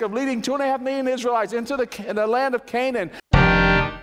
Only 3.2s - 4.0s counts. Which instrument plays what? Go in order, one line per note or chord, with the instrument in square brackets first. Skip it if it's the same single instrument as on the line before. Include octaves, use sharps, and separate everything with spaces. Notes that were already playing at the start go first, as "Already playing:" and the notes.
[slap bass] F1 [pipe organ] D#3 D4 G4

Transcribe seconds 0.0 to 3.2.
of leading two and a half million Israelites into the, the land of Canaan.